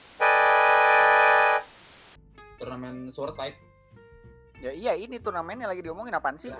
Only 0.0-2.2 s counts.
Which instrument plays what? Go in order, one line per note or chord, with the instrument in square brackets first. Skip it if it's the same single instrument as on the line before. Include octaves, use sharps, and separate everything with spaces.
[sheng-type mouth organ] A4 B4 D5 D#5 G5 G#5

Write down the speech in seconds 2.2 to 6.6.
Turnamen sword fight. Ya iya ini turnamennya lagi diomongin apaan sih?